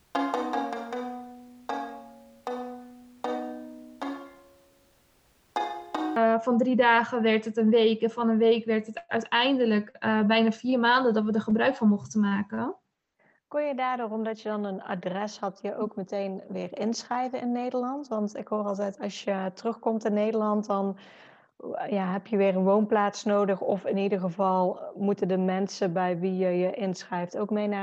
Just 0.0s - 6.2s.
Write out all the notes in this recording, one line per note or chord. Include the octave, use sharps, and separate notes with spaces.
C#4 F4
B3 D#4
A#3 C#4
A#3
B3
A#3 C#4
B3
B3 D#4
C#4 F4
F4 G#4
D#4 F#4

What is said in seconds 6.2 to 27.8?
van drie dagen werd het een week en van een week werd het uiteindelijk bijna vier maanden dat we er gebruik van mochten maken. Kon je daardoor, omdat je dan een adres had, je ook meteen weer inschrijven in Nederland? Want ik hoor altijd, als je terugkomt in Nederland, dan ja, heb je weer een woonplaats nodig? Of in ieder geval moeten de mensen bij wie je je inschrijft ook mee naar